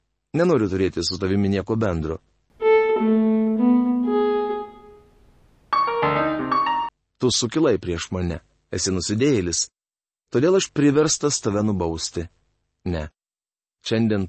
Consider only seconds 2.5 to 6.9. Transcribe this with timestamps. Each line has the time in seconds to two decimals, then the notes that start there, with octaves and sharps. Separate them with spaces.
2.61 A4
2.99 A3
3.58 B3
4.06 G#4
5.73 C#6
5.87 A#4
6.02 D2
6.16 D#4
6.39 C3
6.52 C#6
6.66 A#5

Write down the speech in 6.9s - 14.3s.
Tu sukilai prieš mane, esi nusidėjėlis, todėl aš priverstas tave nubausti. Ne. Šiandien